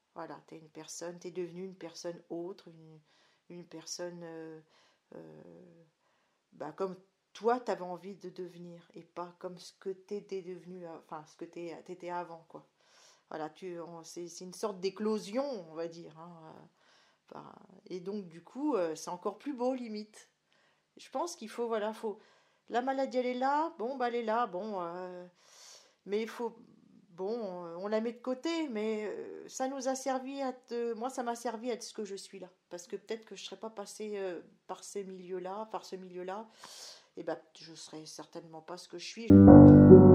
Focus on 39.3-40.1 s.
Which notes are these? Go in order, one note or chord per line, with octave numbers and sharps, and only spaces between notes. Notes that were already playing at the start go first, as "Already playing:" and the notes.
Already playing: G2
G1
F#3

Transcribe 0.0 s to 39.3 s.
Voilà, tu es une personne, tu es devenue une personne autre, une, personne euh, bah, comme toi tu avais envie de devenir et pas comme ce que tu étais devenu, enfin ce que tu étais avant quoi. Voilà, c'est, une sorte d'éclosion, on va dire. Hein, et donc, du coup, euh, c'est encore plus beau, limite. Je pense qu'il faut, voilà, faut. La maladie, elle est là, bon, bah, elle est là, bon. Euh, mais il faut. Bon, on la met de côté, mais euh, ça nous a servi à. Moi, ça m'a servi à être ce que je suis là. Parce que peut-être que je ne serais pas passée par ces milieux-là, par ce milieu-là. Et ben, je serais certainement pas ce que je suis.